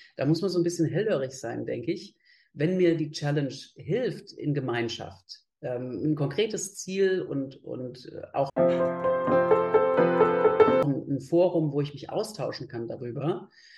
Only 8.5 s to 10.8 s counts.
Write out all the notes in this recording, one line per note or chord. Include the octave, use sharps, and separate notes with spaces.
C3 F3 C4 E5
C5
C5
C3 F3 C4 C5
A4
A4
C3 F3 C4 B4
A4
A4
A4
C3 C4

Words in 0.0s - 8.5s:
da muss man so ein bisschen hellhörig sein, denke ich. Wenn mir die Challenge hilft in Gemeinschaft, ähm, ein konkretes Ziel und, und äh, auch